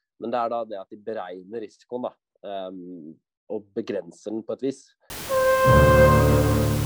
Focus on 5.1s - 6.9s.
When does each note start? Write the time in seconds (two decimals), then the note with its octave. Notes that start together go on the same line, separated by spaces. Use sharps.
5.31 C5
5.65 A1 D2 A2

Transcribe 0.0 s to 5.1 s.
men, det er da det at de beregner risikoen. da. Og begrenser den på et vis.